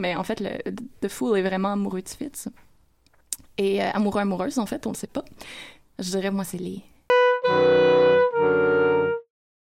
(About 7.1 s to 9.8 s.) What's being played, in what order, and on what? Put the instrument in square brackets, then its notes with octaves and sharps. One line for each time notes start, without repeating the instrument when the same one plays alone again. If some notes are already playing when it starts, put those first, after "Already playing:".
Already playing: [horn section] B4
F#2 D#3 F#3 B4
F#2 D3 F#3 A#4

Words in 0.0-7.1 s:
Mais en fait, le, The Fool est vraiment amoureux de Fitz. Et euh, amoureux amoureuse, en fait, on le sait pas. Je dirais moi, c'est les